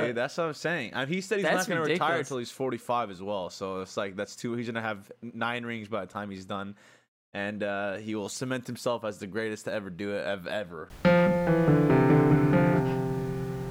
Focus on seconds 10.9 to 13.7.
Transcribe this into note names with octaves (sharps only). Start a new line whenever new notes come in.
F3
F3
E3
D3
C3
D3
D3
F3
C3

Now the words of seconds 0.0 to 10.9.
dude, that's what I'm saying. I mean, he said he's That's not going to retire until he's 45 as well. So it's like that's two. He's going to have nine rings by the time he's done, and uh, he will cement himself as the greatest to ever do it, ev- ever,